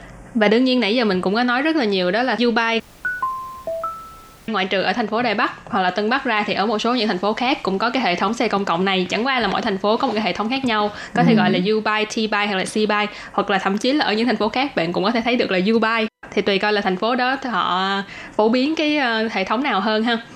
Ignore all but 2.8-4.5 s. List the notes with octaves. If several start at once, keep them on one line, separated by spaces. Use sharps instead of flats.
F#6
C6
E5
E6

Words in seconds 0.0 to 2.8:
và đương nhiên nãy giờ mình cũng có nói rất là nhiều đó là Dubai